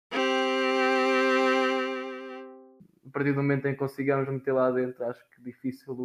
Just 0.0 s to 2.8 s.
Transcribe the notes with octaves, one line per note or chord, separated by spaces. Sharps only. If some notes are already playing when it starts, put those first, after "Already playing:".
C4 G4